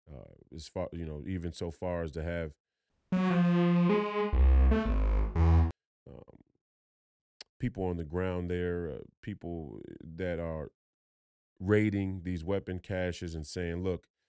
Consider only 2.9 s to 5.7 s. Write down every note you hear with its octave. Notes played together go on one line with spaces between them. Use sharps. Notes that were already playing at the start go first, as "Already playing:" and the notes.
F#3
F3
G#3
C2
A3
G#1
E2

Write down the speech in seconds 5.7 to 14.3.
um, people on the ground there, uh, people that are raiding these weapon caches and saying, "Look,